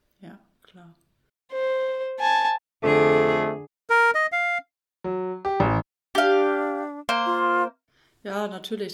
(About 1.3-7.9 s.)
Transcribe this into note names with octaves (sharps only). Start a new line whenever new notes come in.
C5
G#5 A5
F2 D3 A3 G#4
A#4
D#5
F5
F#3
G4
A1
D4 G4 F5
A#3 C5
F4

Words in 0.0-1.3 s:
Ja, ja klar.